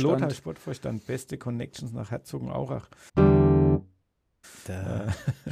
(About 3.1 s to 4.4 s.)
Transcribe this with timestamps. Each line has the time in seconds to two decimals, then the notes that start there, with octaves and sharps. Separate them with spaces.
3.17 E2 D3 G3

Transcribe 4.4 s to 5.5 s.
Da äh.